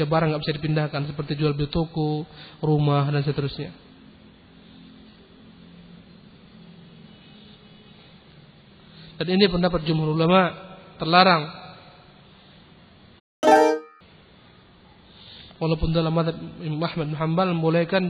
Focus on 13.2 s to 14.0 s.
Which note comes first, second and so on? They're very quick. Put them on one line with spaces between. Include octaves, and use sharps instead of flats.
D#4 A4 G5 A#4